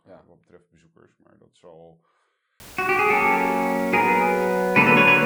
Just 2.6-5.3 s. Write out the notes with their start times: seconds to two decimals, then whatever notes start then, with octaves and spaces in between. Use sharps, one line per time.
2.78 F#4
2.89 G4
2.99 G#4
3.10 F#3 A#3 C#4 G4 A4
3.93 F#3 B3 G#4 A#4
4.76 D3 F#3 A#3 A4 B4
4.86 A4 B4
4.97 B4 C#5
5.08 B4 C#5